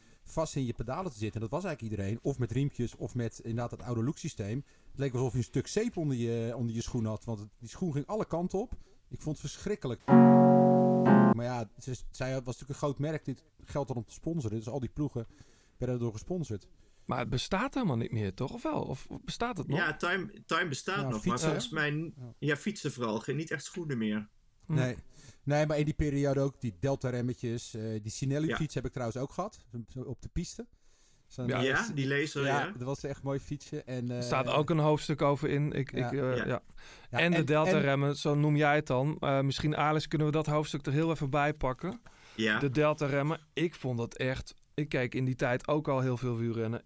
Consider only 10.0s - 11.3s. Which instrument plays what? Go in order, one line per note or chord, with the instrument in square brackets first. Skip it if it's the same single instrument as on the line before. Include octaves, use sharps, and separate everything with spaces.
[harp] C#3 F#3 A#3 C#4
C3 F3 G#3